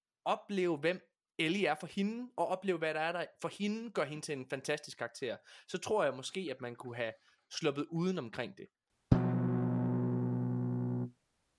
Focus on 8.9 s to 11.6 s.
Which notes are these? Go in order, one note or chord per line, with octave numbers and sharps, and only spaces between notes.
B2 F3 F#3